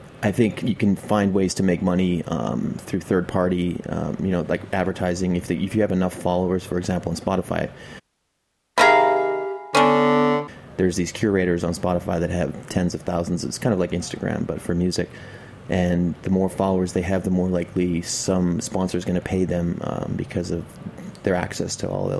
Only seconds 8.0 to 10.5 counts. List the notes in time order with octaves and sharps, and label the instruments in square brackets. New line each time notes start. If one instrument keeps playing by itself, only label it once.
[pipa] C3 D#3 A#5 [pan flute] G4 [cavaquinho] G#4 F5 B5
[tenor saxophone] D3 [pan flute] B3 [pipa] C#4 D4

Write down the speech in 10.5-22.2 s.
there's these curators on Spotify that have tens of thousands. It's kind of like Instagram, but for music. And the more followers they have, the more likely some sponsor is going to pay them um, because of their access to all